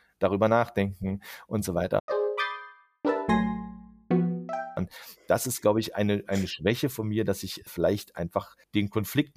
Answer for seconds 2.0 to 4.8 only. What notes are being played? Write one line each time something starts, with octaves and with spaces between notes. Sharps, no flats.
G#4 C5 D5 D#5
B5 D6 D#6 G6 A6 C7
D4 G4 A#4 B4 E5 A5
A1 F#3 A3 G#5 C6 A#6
F3 B3 F#4
E5 G5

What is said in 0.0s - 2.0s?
darüber nachdenken und so weiter.